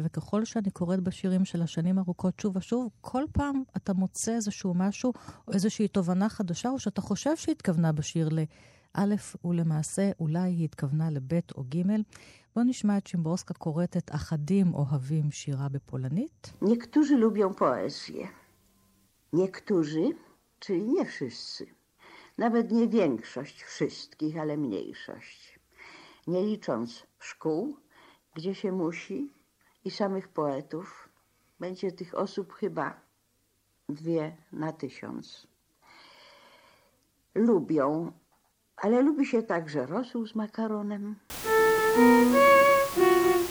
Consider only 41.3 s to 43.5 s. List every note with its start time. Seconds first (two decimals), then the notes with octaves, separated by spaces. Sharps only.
41.46 A4
41.95 B3 A#4
42.33 C#5
42.95 F4 F#4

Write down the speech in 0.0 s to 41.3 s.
וככל שאני קוראת בשירים של השנים ארוכות שוב ושוב, כל פעם אתה מוצא איזשהו משהו, או איזושהי תובנה חדשה, או שאתה חושב שהיא התכוונה בשיר לאלף, ולמעשה אולי היא התכוונה לבית או גימל. בואו נשמע את שימבורסקה קוראת את אחדים אוהבים שירה בפולנית. Niektórzy lubią poezję. Niektórzy czyli nie wszyscy. Nawet nie większość wszystkich, ale mniejszość. Nie licząc szkół, gdzie się musi, i samych poetów, będzie tych osób chyba dwie na tysiąc. Lubią, ale lubi się także rosół z makaronem,